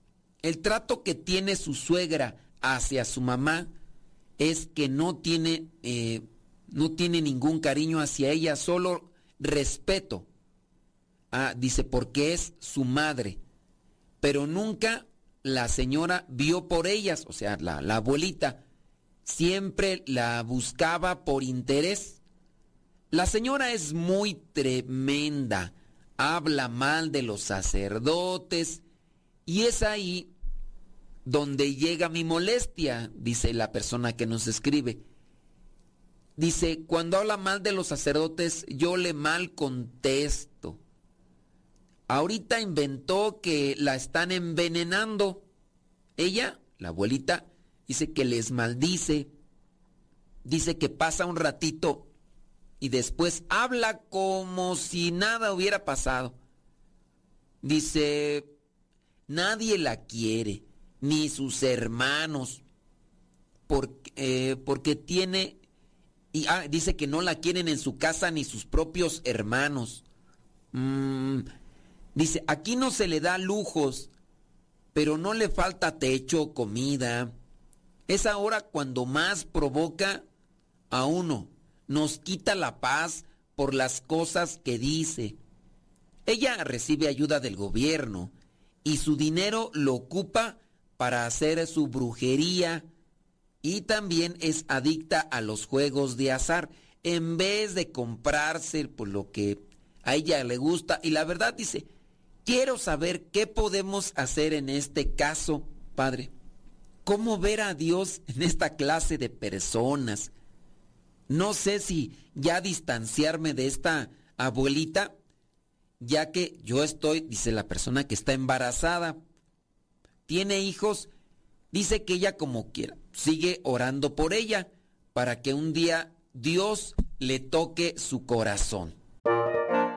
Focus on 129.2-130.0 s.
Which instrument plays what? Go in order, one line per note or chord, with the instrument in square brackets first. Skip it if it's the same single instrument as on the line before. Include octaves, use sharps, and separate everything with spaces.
[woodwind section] A#2 [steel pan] A#4 D5
[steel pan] D#5
A#4 D5
[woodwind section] F3 A#3 D4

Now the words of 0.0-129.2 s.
el trato que tiene su suegra hacia su mamá es que no tiene, eh, no tiene ningún cariño hacia ella, solo respeto. Ah, dice, porque es su madre. Pero nunca la señora vio por ellas, o sea, la, abuelita, siempre la buscaba por interés. La señora es muy tremenda, habla mal de los sacerdotes y es ahí donde llega mi molestia, dice la persona que nos escribe. Dice, cuando habla mal de los sacerdotes, yo le mal contesto. Ahorita inventó que la están envenenando. Ella, la abuelita, dice que les maldice. Dice que pasa un ratito y después habla como si nada hubiera pasado. Dice, nadie la quiere, ni sus hermanos, porque, eh, porque tiene... Y ah, dice que no la quieren en su casa ni sus propios hermanos. Mm, Dice, aquí no se le da lujos, pero no le falta techo, comida. Es ahora cuando más provoca a uno. Nos quita la paz por las cosas que dice. Ella recibe ayuda del gobierno y su dinero lo ocupa para hacer su brujería y también es adicta a los juegos de azar en vez de comprarse por lo que a ella le gusta. Y la verdad dice, Quiero saber qué podemos hacer en este caso, Padre. ¿Cómo ver a Dios en esta clase de personas? No sé si ya distanciarme de esta abuelita, ya que yo estoy, dice la persona que está embarazada, tiene hijos, dice que ella como quiera, sigue orando por ella para que un día Dios le toque su corazón.